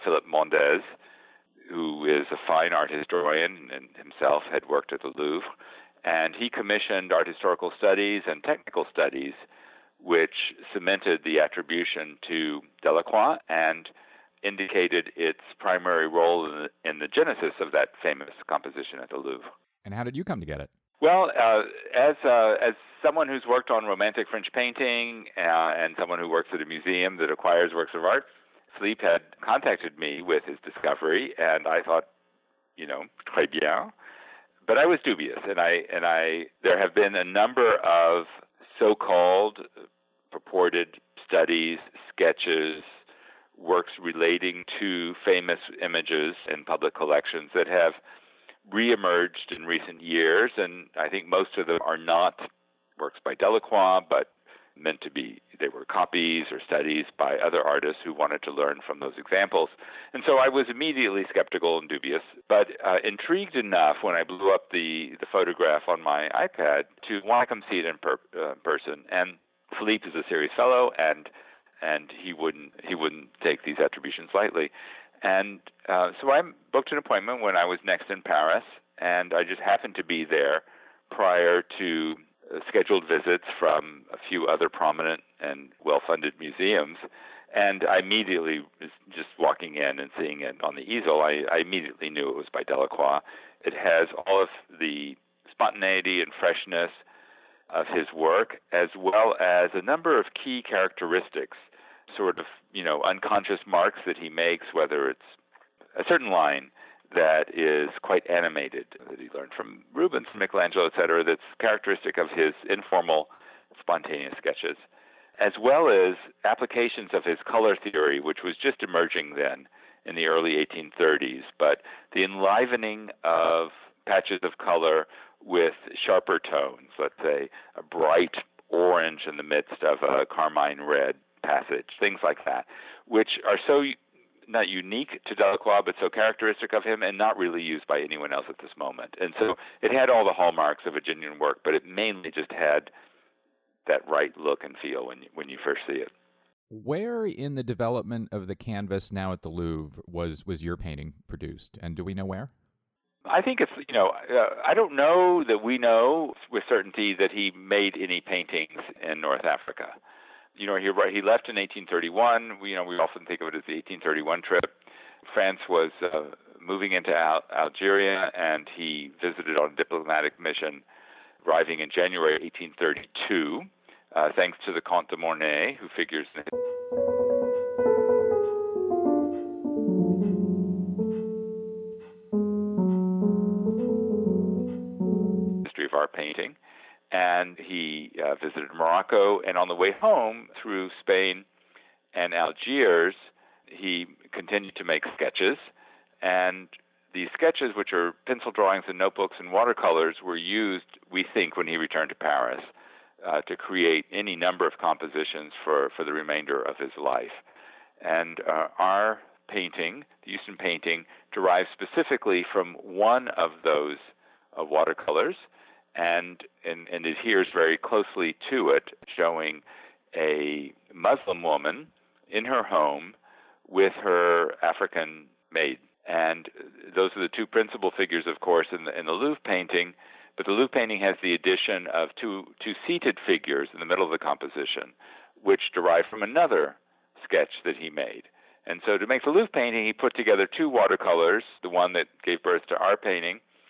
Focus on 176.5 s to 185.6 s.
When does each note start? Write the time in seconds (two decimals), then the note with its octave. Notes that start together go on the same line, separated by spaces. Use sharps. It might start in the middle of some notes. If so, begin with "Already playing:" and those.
176.52 B4
176.92 B4
176.97 C#5
177.08 B4
177.19 B4
177.30 C#5
177.42 B4
177.78 B4
177.86 A4
177.97 B4
178.09 B4
178.19 B4
178.31 G#4
178.75 F#4
178.90 F4
179.05 D4
179.19 F4
179.64 D4
179.76 A3
179.88 F#3
179.98 F3
180.09 F#3
180.20 G#3
180.32 F3
180.43 F#3
180.98 A3
182.32 G#3
182.77 F#3
183.21 G#3
183.66 A3
183.78 B3
183.89 A3
184.11 G#3
184.26 F#3
184.40 A3
184.55 B3
185.00 F#3
185.06 A3
185.11 G#3
185.23 G#3
185.33 F#3